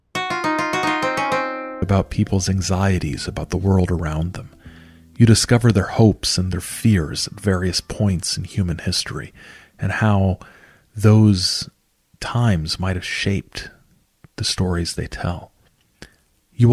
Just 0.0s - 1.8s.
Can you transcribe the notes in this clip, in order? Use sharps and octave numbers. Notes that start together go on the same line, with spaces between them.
F#4
F4
D#4
F4
F#4
D#4 F4
C4
C#4
C4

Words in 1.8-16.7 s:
about people's anxieties about the world around them. You discover their hopes and their fears at various points in human history, and how those times might have shaped the stories they tell. You